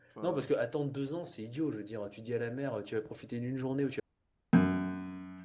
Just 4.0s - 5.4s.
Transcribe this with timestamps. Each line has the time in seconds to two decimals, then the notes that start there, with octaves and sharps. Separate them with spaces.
4.53 F#2